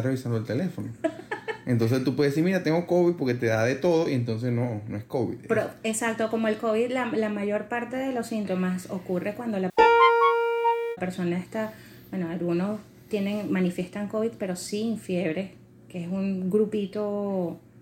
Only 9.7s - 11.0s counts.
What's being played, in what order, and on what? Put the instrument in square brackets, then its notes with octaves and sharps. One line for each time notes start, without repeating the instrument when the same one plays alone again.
[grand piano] A#4 [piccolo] A5
[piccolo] C6
C#6
A#5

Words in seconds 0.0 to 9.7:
revisando el teléfono. Entonces tú puedes decir, mira, tengo COVID porque te da de todo y entonces no, no es COVID. Pero, exacto, como el COVID, la, la mayor parte de los síntomas ocurre cuando la